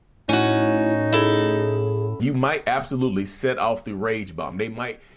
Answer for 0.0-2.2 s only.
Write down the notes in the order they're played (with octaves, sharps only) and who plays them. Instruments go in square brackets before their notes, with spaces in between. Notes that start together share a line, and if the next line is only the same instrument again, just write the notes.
[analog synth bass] A2 [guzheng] C#4 F#4 [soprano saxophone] D#4 [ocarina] E4
[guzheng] E4 A4 [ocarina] G#4